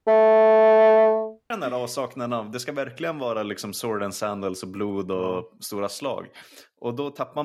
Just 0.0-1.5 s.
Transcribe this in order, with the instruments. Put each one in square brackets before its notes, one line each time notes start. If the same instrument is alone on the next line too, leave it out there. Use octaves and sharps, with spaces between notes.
[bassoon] A3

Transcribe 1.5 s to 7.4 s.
den där avsaknaden av, det ska verkligen vara liksom sword and sandals och blod och stora slag. Och då tappar